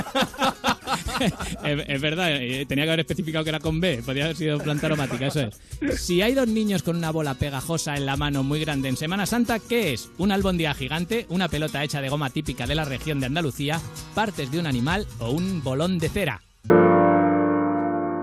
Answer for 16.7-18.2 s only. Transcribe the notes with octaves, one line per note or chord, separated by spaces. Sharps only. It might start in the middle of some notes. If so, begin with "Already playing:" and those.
Already playing: G2 F3 A#3 D4 A4